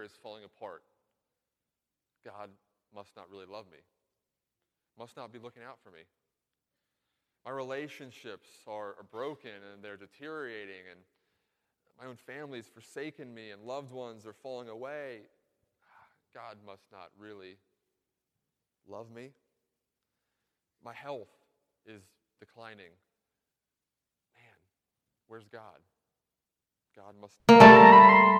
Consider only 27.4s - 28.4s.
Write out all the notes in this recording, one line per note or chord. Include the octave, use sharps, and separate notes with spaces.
A#3
G3 A3 A5
A#5
B5
C6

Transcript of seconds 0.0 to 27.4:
is falling apart. God must not really love me, must not be looking out for me. My relationships are, are broken and they're deteriorating, and my own family's forsaken me and loved ones are falling away. God must not really love me. My health is declining. Man, where's God? God must